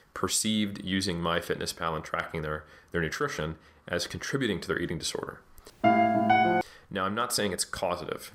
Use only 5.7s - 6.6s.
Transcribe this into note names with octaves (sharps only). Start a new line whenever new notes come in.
A2 F5
A2
F#5
F3